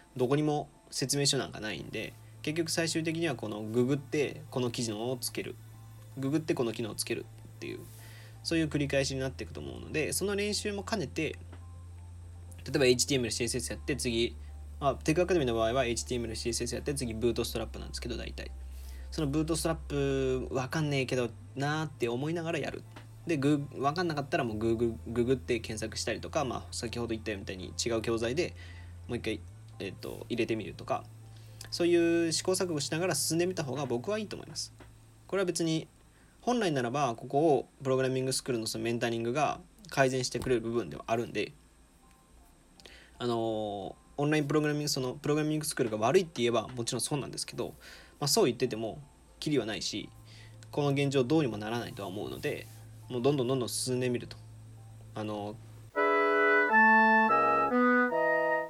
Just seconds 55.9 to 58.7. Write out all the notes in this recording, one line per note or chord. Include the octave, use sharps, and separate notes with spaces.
D4 G#4 B4 E5
A3 A5
C#2 A#3 C#4 D#5 G#5 E6
B3
E3 D#5 A#5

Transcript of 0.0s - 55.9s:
どこにも説明書なんかないんで結局最終的にはこのググってこの機能をつける。ググってこの機能をつけるっていうそういう繰り返しになっていくと思うのでその練習も兼ねて 例えば HTML、CSS やって次 あ、テックアカデミーの場合は HTML、CSS やって次ブートストラップなんですけど大体。そのブートストラップわかんねえけどなーって思いながらやる。でグ分かんなかったらもうググググって検索したりとか、まあ、先ほど言ったみたいに違う教材でもう一回、えーと、入れてみるとかそういう試行錯誤しながら進んでみた方が僕はいいと思います。これは別に本来ならばここをプログラミングスクールのそのメンタリングが改善してくれる部分ではあるんであのオンラインプログラミングそのプログラミングスクールが悪いって言えばもちろんそうなんですけど、まあ、そう言っててもきりはないしこの現状どうにもならないとは思うのでもうどんどんどんどん進んでみると。あの